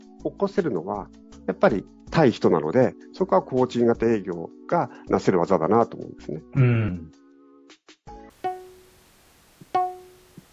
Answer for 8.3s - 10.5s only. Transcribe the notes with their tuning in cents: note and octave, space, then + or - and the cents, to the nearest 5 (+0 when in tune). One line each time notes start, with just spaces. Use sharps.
F#4 -5
F#4 -20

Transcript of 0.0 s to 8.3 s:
起こせるのは、やっぱり対人なので、そこはコーチング型営業がなせる技だなと思うんですね。うん。